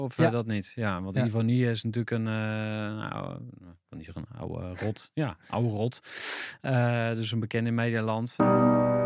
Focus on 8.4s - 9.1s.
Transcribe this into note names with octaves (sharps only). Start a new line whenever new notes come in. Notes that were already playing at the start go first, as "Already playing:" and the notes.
Already playing: B2 G3 D#4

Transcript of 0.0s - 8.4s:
Of Ja. eh, dat niet? Ja, want Ja. Is natuurlijk een, eh ik kan niet zeggen een oude rot. Ja, oude rot. Eh, dus een bekende in Medialand.